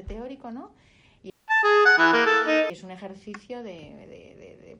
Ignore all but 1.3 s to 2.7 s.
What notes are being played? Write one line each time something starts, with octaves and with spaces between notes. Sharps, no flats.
A5
G#4
F#5
E3
A#3
A4
D#4